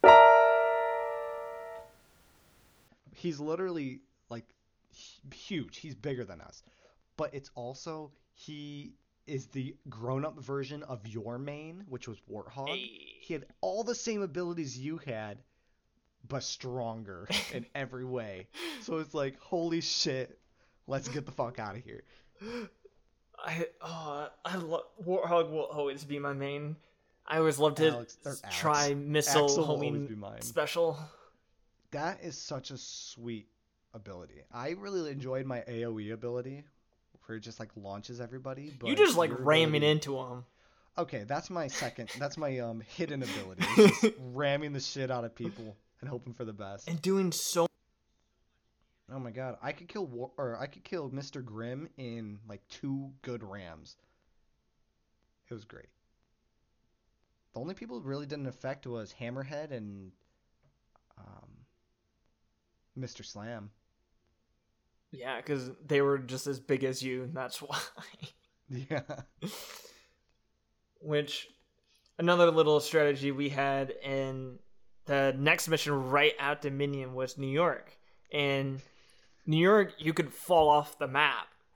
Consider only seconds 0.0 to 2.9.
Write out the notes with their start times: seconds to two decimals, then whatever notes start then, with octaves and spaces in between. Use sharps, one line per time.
0.04 A#4 D5 E5 A5 A#5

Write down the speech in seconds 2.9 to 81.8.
he's literally like huge. He's bigger than us. But it's also he is the grown-up version of your main, which was Warthog. Hey. He had all the same abilities you had, but stronger in every way. So it's like, holy shit, let's get the fuck out of here. I oh I love Warthog will always be my main. I always love to Alex- or Axe. try missile Axe will always be homing special. That is such a sweet ability. I really enjoyed my AoE ability, where it just like launches everybody. But you just like ramming into them. Okay, that's my second. That's my um hidden ability. Just ramming the shit out of people and hoping for the best. and doing so Oh my god, I could kill War- or I could kill Mr. Grimm in like two good rams. It was great. The only people it really didn't affect was Hammerhead and um, Mr. Slam. yeah, because they were just as big as you, and that's why. Yeah. Which another little strategy we had in the next mission right out Dominion was New York. And New York, you could fall off the map.